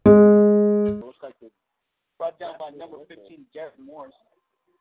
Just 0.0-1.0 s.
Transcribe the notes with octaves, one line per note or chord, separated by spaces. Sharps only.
G#3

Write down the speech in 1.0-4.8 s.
it looks like the brought down by number 15, Jared Morris.